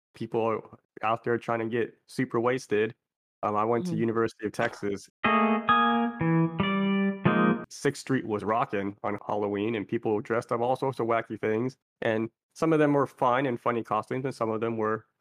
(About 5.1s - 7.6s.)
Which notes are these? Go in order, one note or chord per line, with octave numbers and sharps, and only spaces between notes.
A3 A#3 G#4 D#5
A#3 G#5 D#6
E3
G3 D5
F3 G#3 A#3 D#4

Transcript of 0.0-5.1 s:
People are out there trying to get super wasted. Um, I went to Mhm. University of Texas.